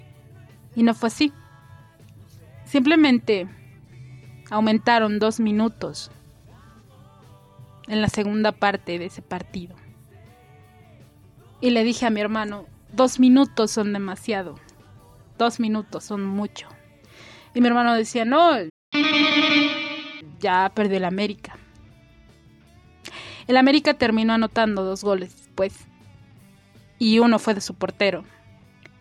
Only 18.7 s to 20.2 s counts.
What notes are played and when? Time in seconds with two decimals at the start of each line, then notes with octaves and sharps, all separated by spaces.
18.94 D4
19.03 D#4
19.13 D4
19.23 D#4
19.31 D4
19.42 D#4
19.50 D4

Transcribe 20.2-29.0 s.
ya perdió el América. El América terminó anotando dos goles pues, y uno fue de su portero.